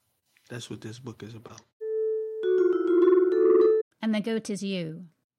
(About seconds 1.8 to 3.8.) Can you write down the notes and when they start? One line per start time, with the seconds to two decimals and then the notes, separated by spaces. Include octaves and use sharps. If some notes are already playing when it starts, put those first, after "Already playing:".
Already playing: A4
2.43 F#4
2.58 F4
2.73 E4
2.87 F4
3.02 F#4
3.32 A4
3.61 A4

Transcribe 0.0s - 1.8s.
That's what this book is about.